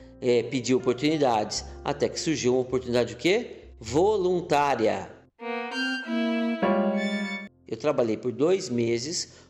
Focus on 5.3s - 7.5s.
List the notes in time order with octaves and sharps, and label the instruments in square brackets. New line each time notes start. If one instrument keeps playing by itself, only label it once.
[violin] A#3 B3
[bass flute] C4 [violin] F6 G6
[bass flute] A#3 [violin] E4
[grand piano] G3 F4 C#5 [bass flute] G#3
[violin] A6 C#7